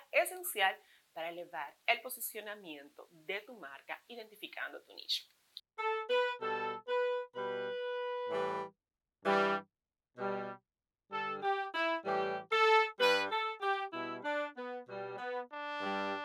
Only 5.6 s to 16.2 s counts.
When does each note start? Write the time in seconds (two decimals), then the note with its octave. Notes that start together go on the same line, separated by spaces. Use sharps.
5.79 A4
6.10 B4
6.41 B2 G3 A4
6.88 B4
7.35 B2 G3 B4
8.29 A2 E3 G3
9.24 G2 E3 G3
10.17 B2 G3
11.11 G2 D3 G3 A4
11.43 G4
11.74 E4
12.05 A2 E3 G3 G4
12.52 A4
12.99 G2 G3 B4
13.31 A4
13.61 G4
13.93 B2 G3 E4
14.24 D4
14.57 B3
14.87 B2 G3
15.18 B3
15.51 D4
15.81 G2 G3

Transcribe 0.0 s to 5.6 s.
esencial para elevar el posicionamiento de tu marca identificando tu nicho.